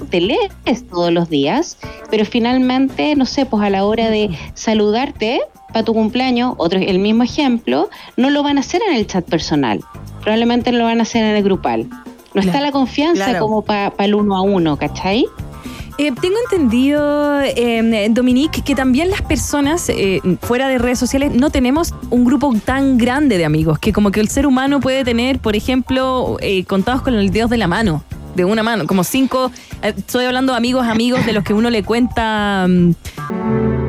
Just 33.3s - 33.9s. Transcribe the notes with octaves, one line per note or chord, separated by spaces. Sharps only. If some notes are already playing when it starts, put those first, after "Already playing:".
Already playing: F#3 A3
D2 C3